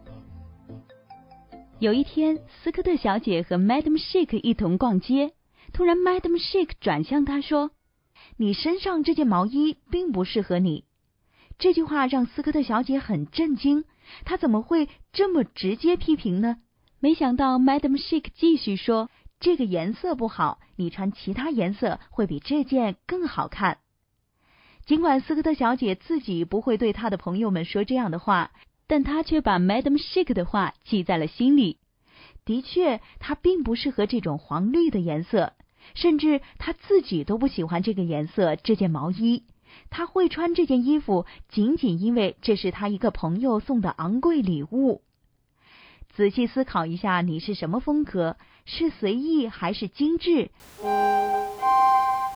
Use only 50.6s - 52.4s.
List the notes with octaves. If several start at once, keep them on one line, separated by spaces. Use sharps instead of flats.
G#3 G5
G5 C6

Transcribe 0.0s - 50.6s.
有一天，斯科特小姐和 Madam Chic 一同逛街，突然 Madam Chic 转向她说：“你身上这件毛衣并不适合你。”这句话让斯科特小姐很震惊，她怎么会这么直接批评呢？没想到 Madam Chic 继续说：“这个颜色不好，你穿其他颜色会比这件更好看。”尽管斯科特小姐自己不会对她的朋友们说这样的话，但她却把 Madam Chic 的话记在了心里。的确，她并不适合这种黄绿的颜色，甚至她自己都不喜欢这个颜色。这件毛衣，她会穿这件衣服，仅仅因为这是她一个朋友送的昂贵礼物。仔细思考一下，你是什么风格？是随意还是精致？